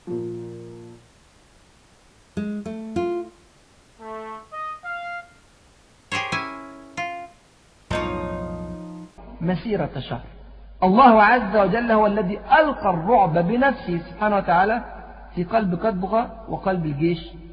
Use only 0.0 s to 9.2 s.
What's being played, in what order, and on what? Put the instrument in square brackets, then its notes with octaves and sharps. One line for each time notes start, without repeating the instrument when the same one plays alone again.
[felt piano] A#2 F3
[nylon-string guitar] G#3
A3
F4
[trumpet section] A3
D#5
F5
[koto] G4 G#4 A#4 C5 C#5
C#4 E4 G#5
F4
[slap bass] B1 F2 A2 [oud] F3 D#4 C#5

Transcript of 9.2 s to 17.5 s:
مسيرة شهر. الله عز وجل هو الذي ألقى الرعب بنفسه سبحانه وتعالى في قلب كتبغة وقلب الجيش